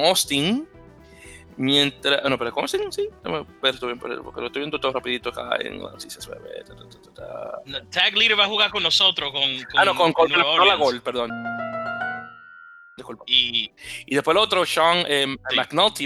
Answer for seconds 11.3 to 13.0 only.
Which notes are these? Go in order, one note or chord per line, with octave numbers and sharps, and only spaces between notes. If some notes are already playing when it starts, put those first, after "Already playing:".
Already playing: A#2 F5 F6
F5 F6
E5 E6
E5 E6
F5 F6
F#5 F#6